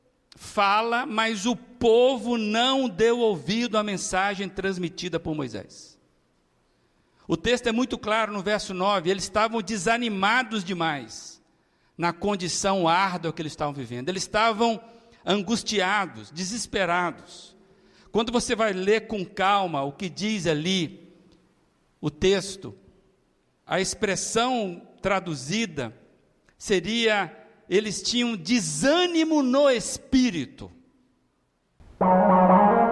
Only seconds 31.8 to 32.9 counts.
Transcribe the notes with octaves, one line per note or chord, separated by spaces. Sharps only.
F#3
G#3
F#3
F#3
G#3
A#3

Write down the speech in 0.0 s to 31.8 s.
fala, mas o povo não deu ouvido à mensagem transmitida por Moisés. O texto é muito claro no verso 9: eles estavam desanimados demais na condição árdua que eles estavam vivendo, eles estavam angustiados, desesperados. Quando você vai ler com calma o que diz ali o texto, a expressão traduzida seria: eles tinham desânimo no espírito.